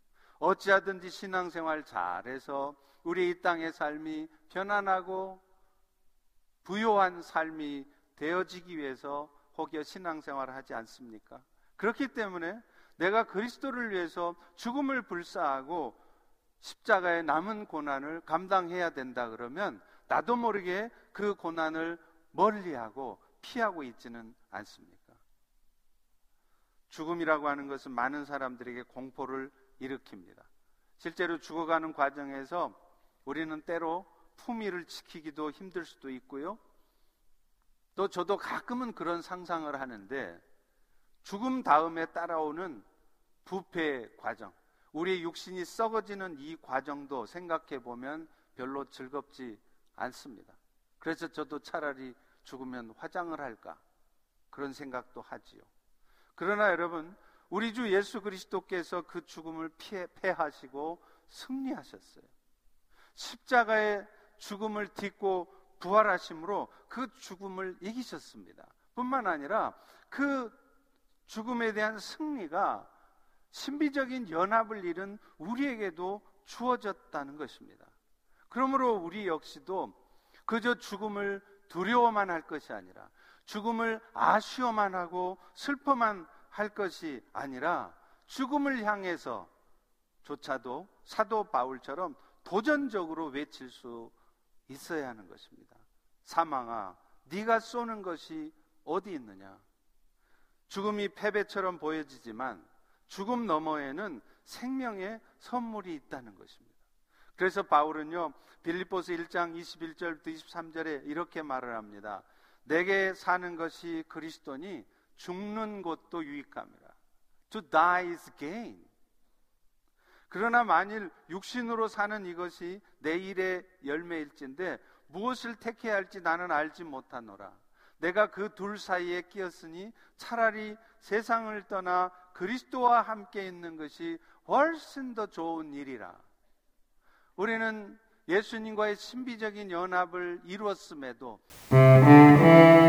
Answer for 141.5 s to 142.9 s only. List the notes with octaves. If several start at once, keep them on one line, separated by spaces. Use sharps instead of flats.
C3
D3
E3